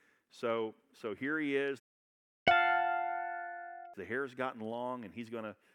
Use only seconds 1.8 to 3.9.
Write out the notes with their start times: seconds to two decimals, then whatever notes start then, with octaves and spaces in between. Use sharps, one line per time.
2.48 F5 F#5 A5